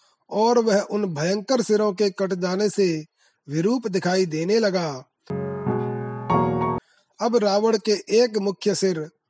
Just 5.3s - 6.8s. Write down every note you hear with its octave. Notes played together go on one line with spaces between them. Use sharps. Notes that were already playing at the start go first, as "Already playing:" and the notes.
Already playing: F#2 C#3 G#3
B2 G#3
E2 B2 F#3 A#3 A#5 C#6
A#5 C#6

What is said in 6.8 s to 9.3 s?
अब रावण के एक मुख्य सिर